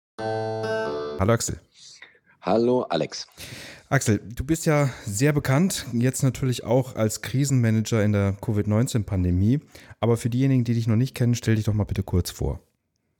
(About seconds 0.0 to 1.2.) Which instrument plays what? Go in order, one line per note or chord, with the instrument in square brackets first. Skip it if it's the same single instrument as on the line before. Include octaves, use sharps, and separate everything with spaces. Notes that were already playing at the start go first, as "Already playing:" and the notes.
[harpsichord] A2
A3
D2